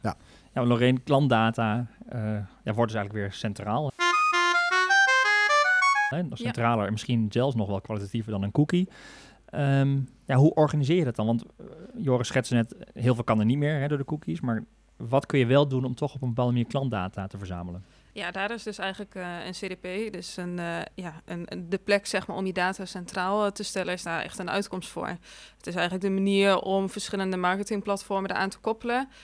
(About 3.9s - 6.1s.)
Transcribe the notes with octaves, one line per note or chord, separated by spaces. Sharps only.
F4
D#6
F4
F5
F#4
G5
C5
G#4
D5
F#5
C#6
G#5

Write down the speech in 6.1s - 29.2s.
Hè? Ja. Centraler en misschien zelfs nog wel kwalitatiever dan een cookie. Ehm, ja, hoe organiseer je dat dan? Want eh, Joris schetste net, heel veel kan er niet meer hè, door de cookies. Maar wat kun je wel doen om toch op een bepaalde manier klantdata te verzamelen? Ja, daar is dus eigenlijk eh, een CDP, dus een, eh, ja, een, de plek zeg maar, om je data centraal eh, te stellen, is daar echt een uitkomst voor. Het is eigenlijk de manier om verschillende marketingplatformen eraan te koppelen